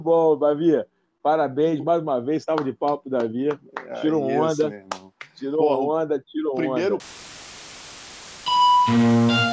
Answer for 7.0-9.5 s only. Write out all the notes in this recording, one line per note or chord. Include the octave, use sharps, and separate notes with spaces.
B5
A#2
F5